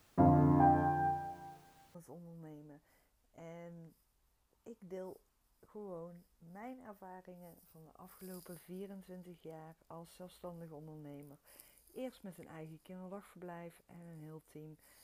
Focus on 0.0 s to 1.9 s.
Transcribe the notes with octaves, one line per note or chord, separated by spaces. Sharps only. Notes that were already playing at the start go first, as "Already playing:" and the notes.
F2 D3 F3 F5
G5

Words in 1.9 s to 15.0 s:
het ondernemen. En ik deel gewoon mijn ervaringen van de afgelopen 24 jaar als zelfstandig ondernemer. Eerst met een eigen kinderdagverblijf en een heel team.